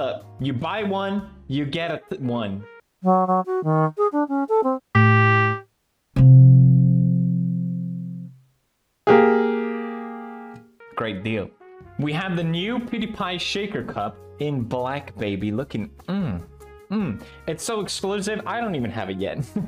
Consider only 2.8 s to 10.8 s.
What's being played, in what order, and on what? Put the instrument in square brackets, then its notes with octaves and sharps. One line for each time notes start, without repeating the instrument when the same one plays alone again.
[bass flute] F#3
F#3
F#4
D#3
G#4
D4
C#4
A4
C4
[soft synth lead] A2 [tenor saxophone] G4
[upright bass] C3 F3
[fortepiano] A#3 G4 G#4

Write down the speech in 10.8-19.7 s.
Great deal. We have the new PewDiePie Shaker Cup in black, baby. Looking, mmm, mmm. It's so exclusive, I don't even have it yet.